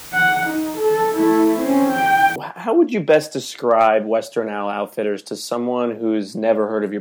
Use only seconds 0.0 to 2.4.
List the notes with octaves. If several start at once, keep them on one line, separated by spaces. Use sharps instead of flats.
F#5
D#4
A4
A3 E4
C4 C#4
G5